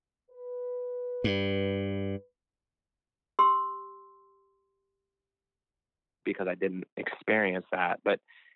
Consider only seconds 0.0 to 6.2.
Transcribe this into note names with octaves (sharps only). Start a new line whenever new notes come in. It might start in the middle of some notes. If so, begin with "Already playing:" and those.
B4
G2
G4 C6 E6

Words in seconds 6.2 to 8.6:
because I didn't experience that. But